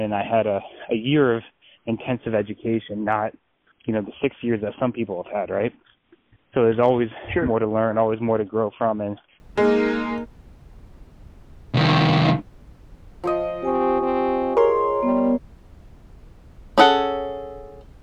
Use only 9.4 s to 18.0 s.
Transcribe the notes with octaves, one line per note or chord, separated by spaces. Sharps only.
G#3 A#3 D#4
C2 D#3
F3 C5 D#5
C4 G4 G#5 C#6
C4
G#4 A#4 C#5 C6
G3 B3
C#4 G#4 A4 F#5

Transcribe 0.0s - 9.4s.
And I had a a year of intensive education, not you know the six years that some people have had, right? So there's always sure. more to learn, always more to grow from, and